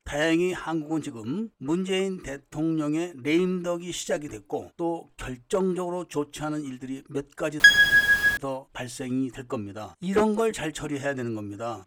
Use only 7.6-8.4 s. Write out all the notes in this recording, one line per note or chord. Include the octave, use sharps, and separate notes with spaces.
G#6